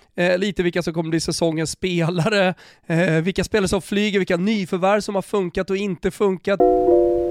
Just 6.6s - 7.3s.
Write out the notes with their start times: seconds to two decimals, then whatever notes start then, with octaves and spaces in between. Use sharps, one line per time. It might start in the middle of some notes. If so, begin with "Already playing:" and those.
Already playing: D#4 F#4 B4 F5
6.87 F4 B4 D5